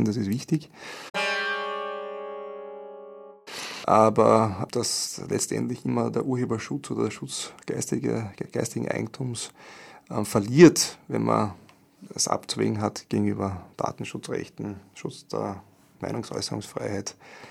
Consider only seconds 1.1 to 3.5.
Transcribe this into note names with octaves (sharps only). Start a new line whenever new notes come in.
G3 G#3 C#4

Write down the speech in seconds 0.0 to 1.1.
das ist wichtig.